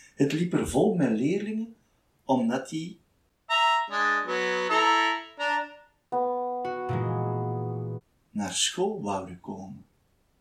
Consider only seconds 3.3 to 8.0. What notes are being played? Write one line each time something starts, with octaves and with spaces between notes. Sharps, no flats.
E5 A#5
G#3 D4
F#3 B3
E4 A4 A#5
D4 A#5
B3
F#4
A#2 E3 G#3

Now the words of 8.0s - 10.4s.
naar school wouden komen.